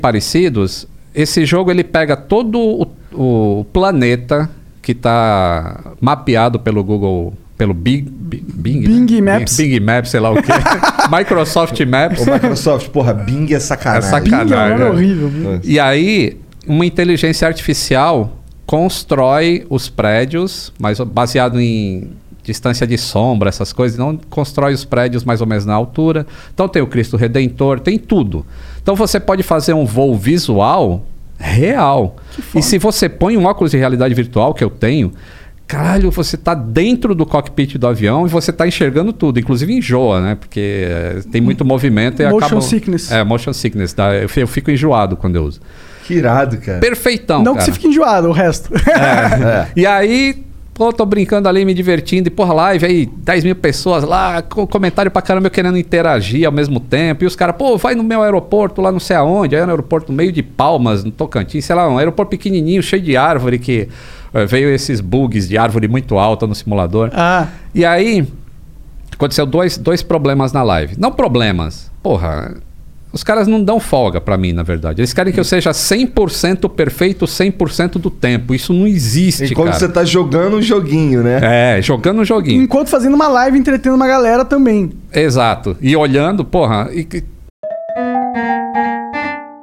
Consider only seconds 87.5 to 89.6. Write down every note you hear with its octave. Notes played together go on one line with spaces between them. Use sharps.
D#5
E5
E5
B3 F5
G5
F#5
A#3
G5
A#3 G#5
D4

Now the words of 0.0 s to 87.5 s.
parecidos, esse jogo ele pega todo o, o planeta que está mapeado pelo Google, pelo Bing, Bing, Bing, Bing né? Maps. Bing, Bing Maps, sei lá o quê. Microsoft Maps. Ô, Microsoft, porra, Bing é sacanagem. É sacanagem. Bing é né? horrível. viu? E aí, uma inteligência artificial constrói os prédios, mas baseado em distância de sombra, essas coisas, não constrói os prédios mais ou menos na altura. Então tem o Cristo Redentor, tem tudo. Então você pode fazer um voo visual real. E se você põe um óculos de realidade virtual que eu tenho, caralho, você tá dentro do cockpit do avião e você tá enxergando tudo, inclusive enjoa, né? Porque eh, tem muito movimento e Motion acaba sickness. É, motion sickness, dá- eu fi- eu fico enjoado quando eu uso. Que irado, cara. Perfeitão, não que cara. você fique enjoado, o resto. É. E aí, pô, tô brincando ali, me divertindo. E, porra, live aí, 10 mil pessoas lá, com comentário pra caramba, eu querendo interagir ao mesmo tempo. E os caras, pô, vai no meu aeroporto lá não sei aonde. Aí no aeroporto no meio de Palmas, no Tocantins, sei lá, um aeroporto pequenininho, cheio de árvore, que eh, veio esses bugs de árvore muito alta no simulador. ah, E aí, aconteceu dois, dois problemas na live. Não problemas, porra. Os caras não dão folga pra mim, na verdade. Eles querem que eu seja 100% perfeito 100% do tempo. Isso não existe, Enquanto cara. você tá jogando um joguinho, né? É, jogando um joguinho. enquanto fazendo uma live, entretendo uma galera também. Exato. E olhando, porra, e